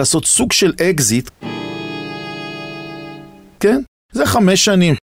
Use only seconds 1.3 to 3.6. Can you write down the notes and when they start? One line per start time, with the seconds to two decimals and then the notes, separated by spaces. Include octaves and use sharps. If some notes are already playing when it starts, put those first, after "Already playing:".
1.43 A#2 D3 E3 G3 D4 E4 G#4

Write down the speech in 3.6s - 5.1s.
כן? זה חמש שנים.